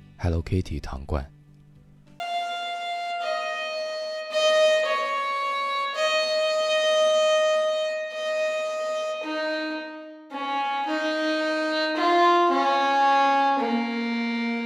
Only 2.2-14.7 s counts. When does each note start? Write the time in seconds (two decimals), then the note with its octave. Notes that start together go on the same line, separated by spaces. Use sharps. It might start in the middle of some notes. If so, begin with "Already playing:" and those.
Already playing: F5
3.22 D#5
4.31 D#5
4.86 C#5
5.95 D#5
8.13 D#5
9.23 D#4
10.32 C#4
10.86 D#4
11.96 F4
12.51 C#4
13.59 A#3